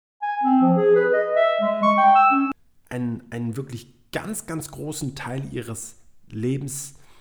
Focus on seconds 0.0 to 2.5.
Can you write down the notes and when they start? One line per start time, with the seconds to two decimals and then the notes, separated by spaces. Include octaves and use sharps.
0.22 G#5
0.44 C4
0.62 F3
0.76 G#4
0.95 B4
1.13 D#5
1.36 E5
1.61 G#3
1.83 C#6
1.98 G5
2.15 E6
2.31 C#4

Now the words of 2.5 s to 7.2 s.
einen, einen wirklich ganz, ganz großen Teil ihres Lebens